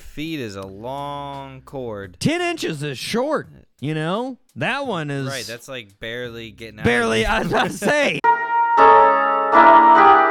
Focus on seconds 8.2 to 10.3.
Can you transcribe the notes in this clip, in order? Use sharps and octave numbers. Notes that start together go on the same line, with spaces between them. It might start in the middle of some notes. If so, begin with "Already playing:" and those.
A#4
G#3 C#4 A4 A#5
A#3 D4 E4 A#4
G4 G#4 F#5